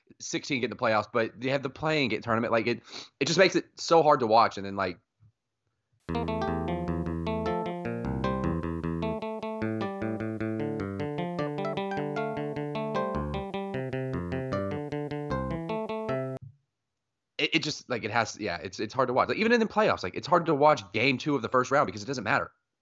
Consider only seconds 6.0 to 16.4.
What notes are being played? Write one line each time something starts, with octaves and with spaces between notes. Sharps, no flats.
E2
A#3
A3
G4
E2
F3
E2
E2
A3
F3 A4
F3
A#2
C2
G3 C5
E2
E2
E2
A3
A3
A3
A2
G3 D5
A2
A2
A2
D3
G2
D3
F3
D3 D5
G3
E5
G3
G5
D3
A3 F5
D3
D3
A3
G3 C5
D2
G3
G3
C3
C3
F2
C3
G2 D5
D3
D3
D3
C2 C5
E3
A3
A3
C3 E5